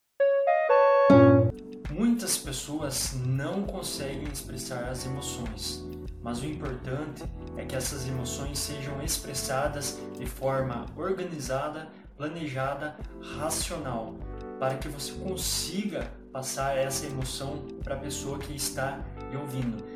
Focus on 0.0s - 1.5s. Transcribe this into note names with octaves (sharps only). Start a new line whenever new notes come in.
C#5
D#5 F5
B4 C#5 A5
G2 A#2 C#4